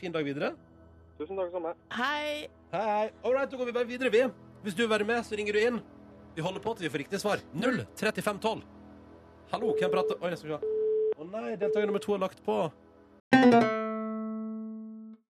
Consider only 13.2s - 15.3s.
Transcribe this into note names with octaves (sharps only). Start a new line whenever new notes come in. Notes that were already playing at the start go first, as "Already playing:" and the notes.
C4
B3
A#3
A3